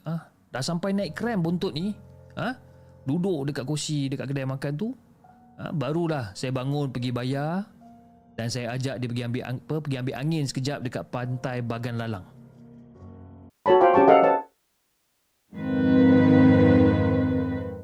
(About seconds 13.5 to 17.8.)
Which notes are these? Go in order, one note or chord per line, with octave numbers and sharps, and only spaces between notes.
F#4 A4 C#5 A5 B5
F4 C5 F5 G5 B5 D6
C#4 G4 G5 A5 C#6
A4 C5 D#5 F5 F#5
B4 C#5 A5
F2 G#2 D#3 C4 B4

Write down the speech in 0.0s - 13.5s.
Ha? Dah sampai naik krem buntut ni. Ha? Duduk dekat kursi dekat kedai makan tu. Ha? Barulah saya bangun pergi bayar. Dan saya ajak dia pergi ambil apa, pergi ambil angin sekejap dekat pantai Bagan Lalang.